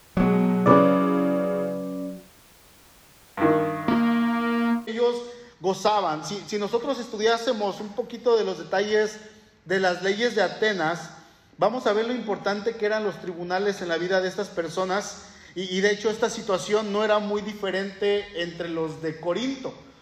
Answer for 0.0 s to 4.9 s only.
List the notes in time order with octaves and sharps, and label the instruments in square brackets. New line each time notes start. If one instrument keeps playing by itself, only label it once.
[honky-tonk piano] B2 G#3 [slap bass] F#3
[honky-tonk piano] C#3 E3 [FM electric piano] C#4 B4 D5
[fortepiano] G2 D#3
[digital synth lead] A#3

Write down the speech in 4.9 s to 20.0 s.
ellos gozaban. Si, nosotros estudiásemos un poquito de los detalles de las leyes de Atenas, vamos a ver lo importante que eran los tribunales en la vida de estas personas. Y de hecho esta situación no era muy diferente entre los de Corinto.